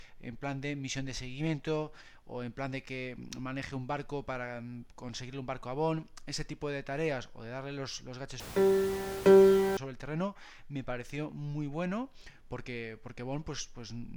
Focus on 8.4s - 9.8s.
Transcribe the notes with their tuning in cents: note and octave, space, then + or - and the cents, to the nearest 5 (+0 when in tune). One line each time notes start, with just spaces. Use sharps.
G3 -20
G3 -20